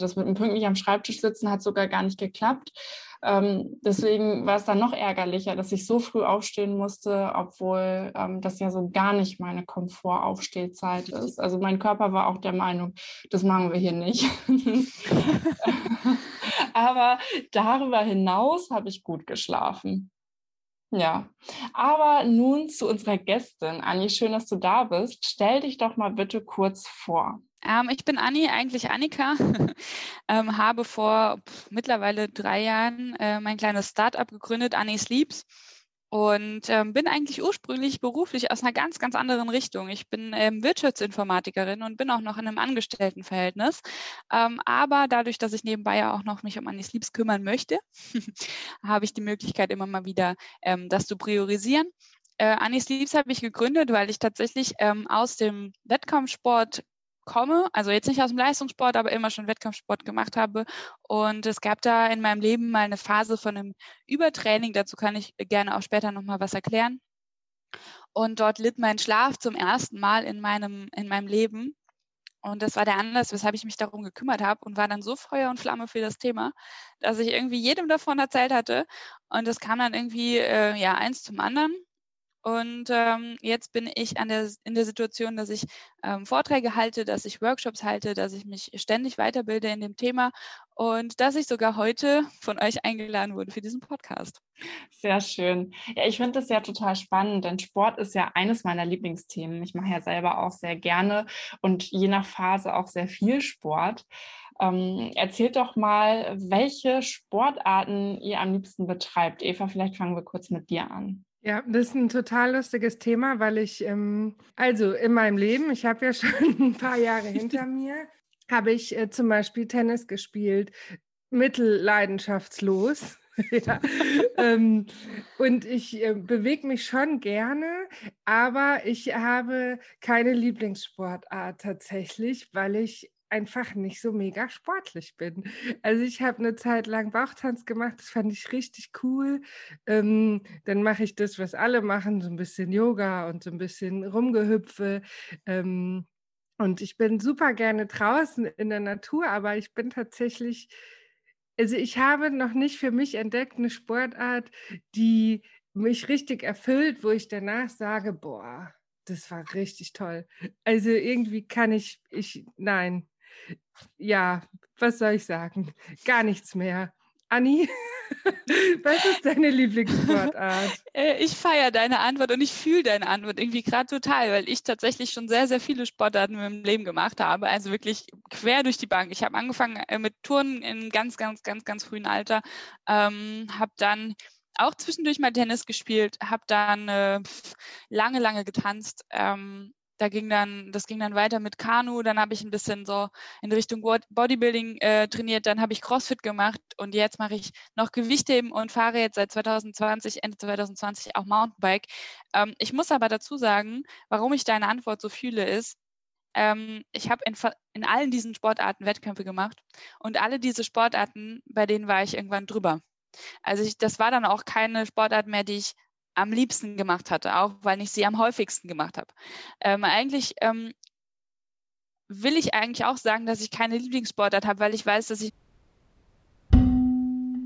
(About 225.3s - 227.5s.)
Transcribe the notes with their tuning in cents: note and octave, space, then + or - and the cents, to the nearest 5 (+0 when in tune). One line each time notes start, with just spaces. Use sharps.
B3 +40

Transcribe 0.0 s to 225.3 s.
Das mit dem pünktlich am Schreibtisch sitzen hat sogar gar nicht geklappt. Ähm, deswegen war es dann noch ärgerlicher, dass ich so früh aufstehen musste, obwohl ähm, das ja so gar nicht meine Komfortaufstehzeit ist. Also mein Körper war auch der Meinung, das machen wir hier nicht. Aber darüber hinaus habe ich gut geschlafen. Ja, aber nun zu unserer Gästin. Anni, schön, dass du da bist. Stell dich doch mal bitte kurz vor. Ähm, ich bin Anni, eigentlich Annika, ähm, habe vor pff, mittlerweile drei Jahren äh, mein kleines Startup gegründet, Anni Sleeps. Und ähm, bin eigentlich ursprünglich beruflich aus einer ganz, ganz anderen Richtung. Ich bin ähm, Wirtschaftsinformatikerin und bin auch noch in einem Angestelltenverhältnis. Ähm, aber dadurch, dass ich nebenbei ja auch noch mich um Anni Sleeps kümmern möchte, habe ich die Möglichkeit, immer mal wieder ähm, das zu priorisieren. Äh, Annie Sleeps habe ich gegründet, weil ich tatsächlich ähm, aus dem Wettkampfsport komme, also jetzt nicht aus dem Leistungssport, aber immer schon Wettkampfsport gemacht habe. Und es gab da in meinem Leben mal eine Phase von einem Übertraining, dazu kann ich gerne auch später nochmal was erklären. Und dort litt mein Schlaf zum ersten Mal in meinem, in meinem Leben. Und das war der Anlass, weshalb ich mich darum gekümmert habe und war dann so Feuer und Flamme für das Thema, dass ich irgendwie jedem davon erzählt hatte. Und es kam dann irgendwie äh, ja eins zum anderen. Und ähm, jetzt bin ich an der, in der Situation, dass ich ähm, Vorträge halte, dass ich Workshops halte, dass ich mich ständig weiterbilde in dem Thema und dass ich sogar heute von euch eingeladen wurde für diesen Podcast. Sehr schön. Ja, ich finde das ja total spannend, denn Sport ist ja eines meiner Lieblingsthemen. Ich mache ja selber auch sehr gerne und je nach Phase auch sehr viel Sport. Ähm, erzählt doch mal, welche Sportarten ihr am liebsten betreibt. Eva, vielleicht fangen wir kurz mit dir an. Ja, das ist ein total lustiges Thema, weil ich, ähm, also in meinem Leben, ich habe ja schon ein paar Jahre hinter mir, habe ich äh, zum Beispiel Tennis gespielt, mittelleidenschaftslos. ja. ähm, und ich äh, bewege mich schon gerne, aber ich habe keine Lieblingssportart tatsächlich, weil ich einfach nicht so mega sportlich bin. Also ich habe eine Zeit lang Bauchtanz gemacht, das fand ich richtig cool. Ähm, dann mache ich das, was alle machen, so ein bisschen Yoga und so ein bisschen Rumgehüpfe. Ähm, und ich bin super gerne draußen in der Natur, aber ich bin tatsächlich, also ich habe noch nicht für mich entdeckt eine Sportart, die mich richtig erfüllt, wo ich danach sage, boah, das war richtig toll. Also irgendwie kann ich, ich, nein, ja, was soll ich sagen? Gar nichts mehr. Anni? Was ist deine Lieblingssportart? Äh, ich feiere deine Antwort und ich fühle deine Antwort irgendwie gerade total, weil ich tatsächlich schon sehr, sehr viele Sportarten in meinem Leben gemacht habe. Also wirklich quer durch die Bank. Ich habe angefangen äh, mit Turnen in ganz, ganz, ganz, ganz frühen Alter, ähm, habe dann auch zwischendurch mal Tennis gespielt, habe dann äh, lange, lange getanzt, ähm, da ging dann, das ging dann weiter mit Kanu, dann habe ich ein bisschen so in Richtung Bodybuilding äh, trainiert, dann habe ich CrossFit gemacht und jetzt mache ich noch Gewichtheben und fahre jetzt seit 2020, Ende 2020 auch Mountainbike. Ähm, ich muss aber dazu sagen, warum ich deine Antwort so fühle, ist, ähm, ich habe in, in allen diesen Sportarten Wettkämpfe gemacht und alle diese Sportarten, bei denen war ich irgendwann drüber. Also ich, das war dann auch keine Sportart mehr, die ich am liebsten gemacht hatte, auch weil ich sie am häufigsten gemacht habe. Ähm, eigentlich ähm, will ich eigentlich auch sagen, dass ich keine Lieblingssportart habe, weil ich weiß, dass ich